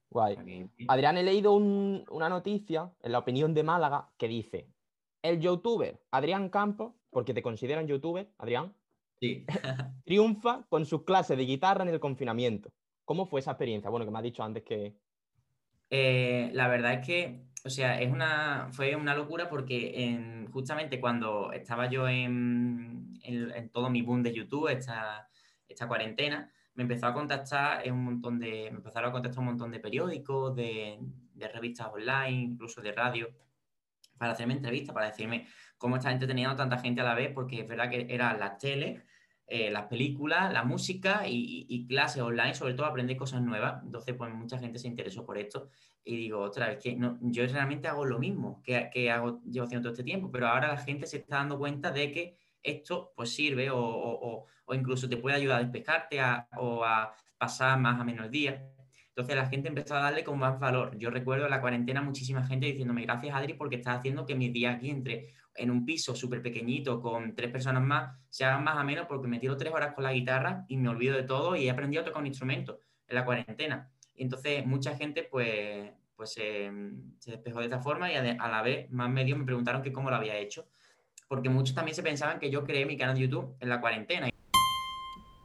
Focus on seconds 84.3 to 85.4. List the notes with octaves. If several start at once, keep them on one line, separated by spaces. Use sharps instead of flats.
C6